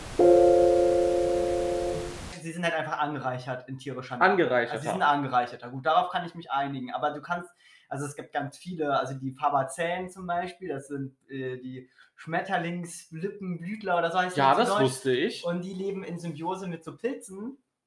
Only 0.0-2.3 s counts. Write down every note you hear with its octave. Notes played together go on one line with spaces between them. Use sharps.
F4 A4 C5 C#5 F5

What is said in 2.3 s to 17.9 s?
Sie sind halt einfach angereichert in tierischer Nahrung. Angereicherter. Also sie sind angereicherter. Gut, darauf kann ich mich einigen. Aber du kannst, also es gibt ganz viele, also die Fabazellen zum Beispiel, das sind äh, die Schmetterlingslippenblütler oder so heißt Ja, das Deutsch. wusste ich. Und die leben in Symbiose mit so Pilzen.